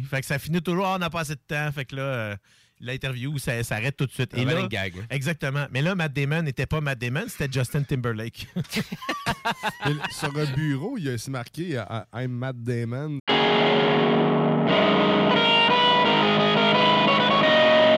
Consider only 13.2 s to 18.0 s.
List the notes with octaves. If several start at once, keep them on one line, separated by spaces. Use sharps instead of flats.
D#3 F#3 A#3 C#4 G#4
F#2 D#3 G#3
B4
A#4
B4
G#2 D#3 G#3 A#4
G#4
G#4
A#4
B4
C#5
B4
C#5
A#2 F#3 C#4 D#5